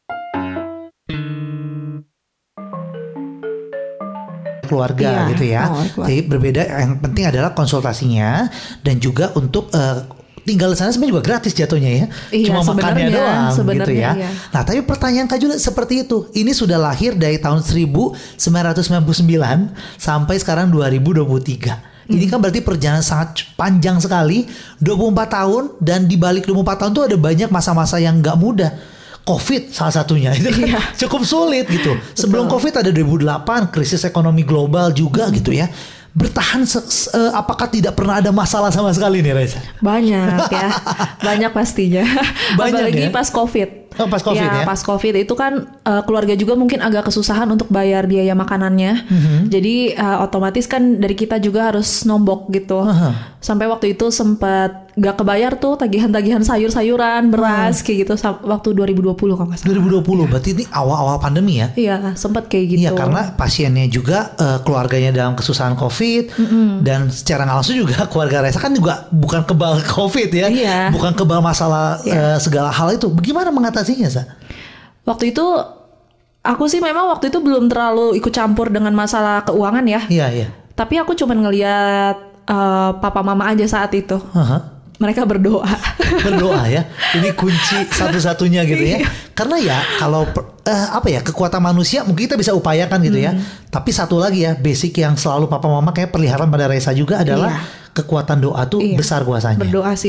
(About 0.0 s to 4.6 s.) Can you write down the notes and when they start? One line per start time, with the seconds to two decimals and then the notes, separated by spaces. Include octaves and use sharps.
0.09 F5
0.34 F#2
0.56 E4
1.09 D3 D#3
2.58 G3
2.73 E3
2.94 A#4
3.16 C#4
3.43 A4
3.73 C#5
4.01 G3
4.15 A5
4.28 E3
4.46 D5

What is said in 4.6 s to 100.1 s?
keluarga Iya, gitu ya. keluarga. Jadi berbeda yang penting adalah konsultasinya dan juga untuk eh, tinggal di sana sebenarnya juga gratis jatuhnya ya. Iya, Cuma makannya sebenarnya, doang gitu ya. iya. Nah, tapi pertanyaan Kak Jule seperti itu. Ini sudah lahir dari tahun 1999 sampai sekarang 2023. Ini Hmm. kan berarti perjalanan sangat panjang sekali, 24 tahun dan di balik 24 tahun tuh ada banyak masa-masa yang nggak mudah. Covid salah satunya itu kan Iya. cukup sulit gitu. Sebelum Covid ada 2008 krisis ekonomi global juga Hmm. gitu ya. Bertahan se- se- eh, apakah tidak pernah ada masalah sama sekali nih Reza? Banyak ya. Banyak pastinya. Banyak Apalagi ya? pas Covid. Oh, pas COVID ya? Pas COVID itu kan uh, keluarga juga mungkin agak kesusahan untuk bayar biaya makanannya. Mhm. Jadi uh, otomatis kan dari kita juga harus nombok gitu. Aha. Sampai waktu itu sempat gak kebayar tuh tagihan-tagihan sayur-sayuran, beras Hmm. kayak gitu waktu 2020 kalau nggak salah. 2020 berarti ini awal-awal pandemi ya? Iya, sempat kayak gitu. Iya karena pasiennya juga eh, keluarganya dalam kesusahan COVID dan secara langsung juga keluarga Reza kan juga bukan kebal COVID ya, Iya. bukan kebal masalah eh, segala hal itu. Bagaimana mengatasinya, Sa? Waktu itu aku sih memang waktu itu belum terlalu ikut campur dengan masalah keuangan ya. Iya iya. Tapi aku cuman ngeliat eh, papa mama aja saat itu. Aha. Mereka berdoa. Berdoa ya, ini kunci satu-satunya gitu ya. Iya. Karena ya kalau eh, apa ya kekuatan manusia mungkin kita bisa upayakan gitu ya. Hmm. Tapi satu lagi ya basic yang selalu papa mama kayak perlihatkan pada Reza juga adalah Iya. Kekuatan doa tuh Iya. besar kuasanya. berdoa sih